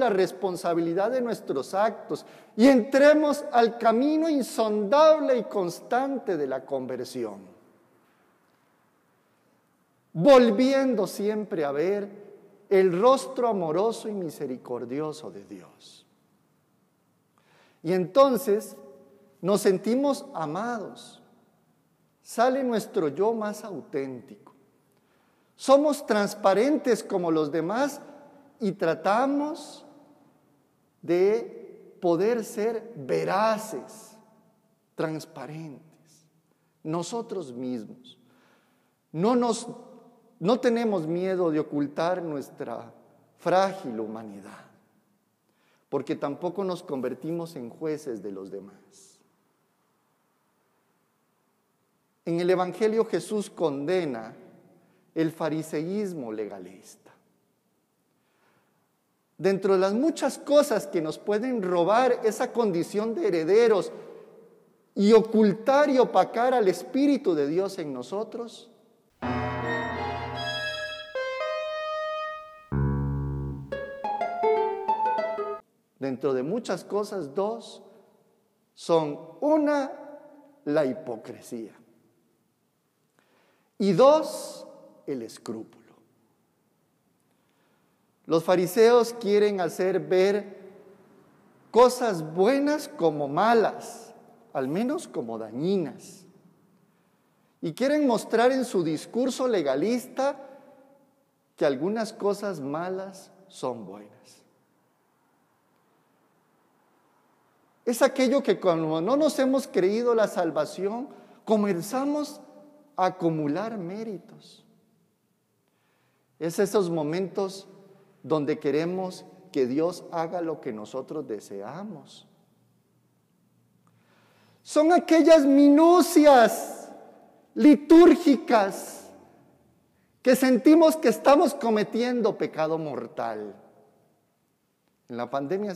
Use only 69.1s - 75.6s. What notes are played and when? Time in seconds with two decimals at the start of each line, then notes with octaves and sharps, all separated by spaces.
69.22 F2 B2 F#5
69.61 A#3 E4 A#6
69.92 G#4 A#4 F5
70.33 D#5 E6 G#6
71.15 C5
71.40 D#5
72.72 C#2
73.72 C#5
74.04 G#5
74.21 F5
74.43 A4
74.56 G4
74.88 A5
75.05 B4
75.18 E5
75.38 G#4